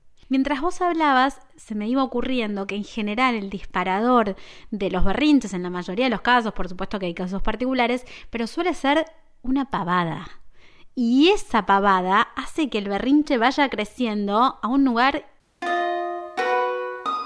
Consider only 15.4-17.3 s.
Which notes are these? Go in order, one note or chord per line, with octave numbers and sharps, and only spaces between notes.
F4 D#5
F#4 B4
D#6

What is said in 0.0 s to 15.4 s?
Mientras vos hablabas, se me iba ocurriendo que en general el disparador de los berrinches, en la mayoría de los casos, por supuesto que hay casos particulares, pero suele ser una pavada. Y esa pavada hace que el berrinche vaya creciendo a un lugar